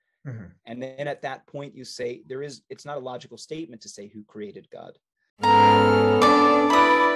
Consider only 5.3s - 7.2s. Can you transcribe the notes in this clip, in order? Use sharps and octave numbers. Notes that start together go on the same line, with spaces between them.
G#2 B3 C#4 A4 A#5 F6
D4 D5 D6
E4 B4 D5 B5 D#6